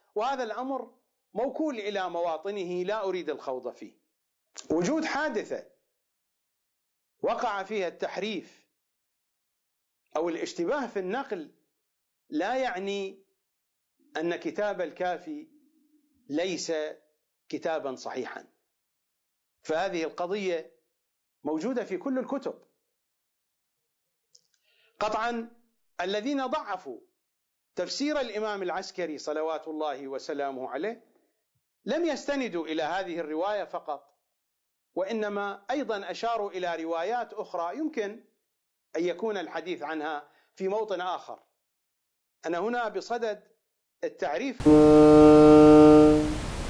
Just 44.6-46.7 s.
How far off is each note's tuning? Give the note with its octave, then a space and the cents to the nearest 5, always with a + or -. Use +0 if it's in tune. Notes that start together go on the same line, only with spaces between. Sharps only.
D#3 -45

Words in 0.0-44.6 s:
وهذا الأمر موكول إلى مواطنه لا أريد الخوض فيه. وجود حادثة وقع فيها التحريف أو الاشتباه في النقل لا يعني أن كتاب الكافي ليس كتابا صحيحا. فهذه القضية موجودة في كل الكتب. قطعا الذين ضعفوا تفسير الإمام العسكري صلوات الله وسلامه عليه لم يستندوا إلى هذه الرواية فقط وإنما أيضا أشاروا إلى روايات أخرى يمكن أن يكون الحديث عنها في موطن آخر أنا هنا بصدد التعريف